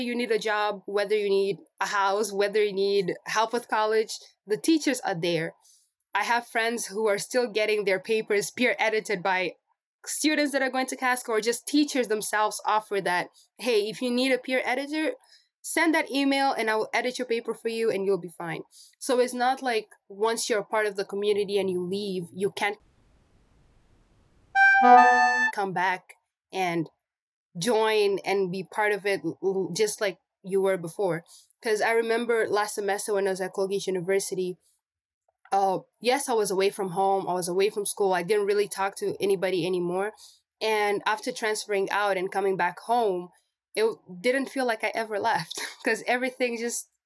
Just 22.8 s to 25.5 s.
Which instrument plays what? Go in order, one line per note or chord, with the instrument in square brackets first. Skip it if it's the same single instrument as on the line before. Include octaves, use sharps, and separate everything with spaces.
[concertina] G5
B3
A5